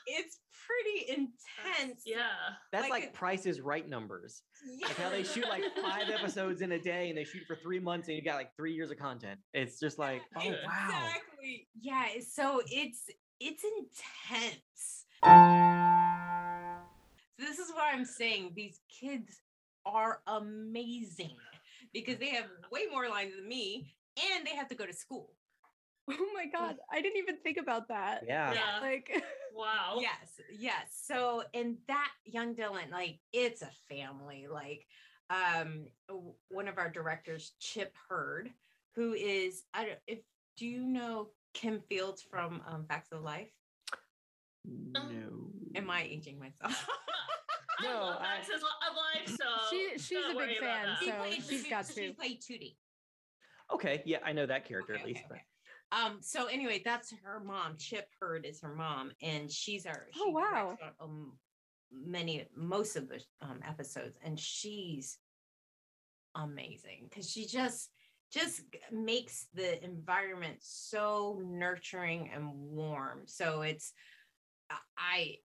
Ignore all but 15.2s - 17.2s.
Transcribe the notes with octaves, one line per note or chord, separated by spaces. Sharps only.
F3 A5 A#5